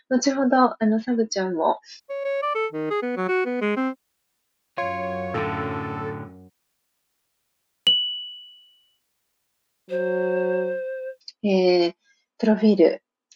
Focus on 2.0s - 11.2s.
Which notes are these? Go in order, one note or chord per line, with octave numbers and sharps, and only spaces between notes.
C#5
C#5
D5
A4
D#3
G#4
B3
F#3
F#4
B3
G#3
C4
F#2 F4 C#5
A2 D3 A4
F#7
F#3 C5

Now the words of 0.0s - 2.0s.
後ほど、あの、サブちゃんも、